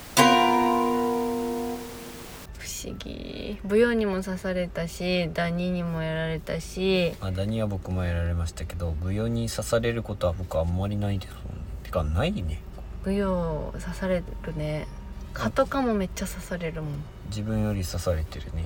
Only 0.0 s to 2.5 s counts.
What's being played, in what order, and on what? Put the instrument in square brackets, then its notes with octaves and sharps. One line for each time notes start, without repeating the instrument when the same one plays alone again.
[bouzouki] B3 F4 A#4 G5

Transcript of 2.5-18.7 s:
不思議。舞踊にも刺されたしダニにもやられたし。まあダニは僕もやられましたけど舞踊に刺されることは僕あんまりないですもんてかないね。舞踊刺されるね。蚊とかもめっちゃ刺されるもん。自分より刺されてるね。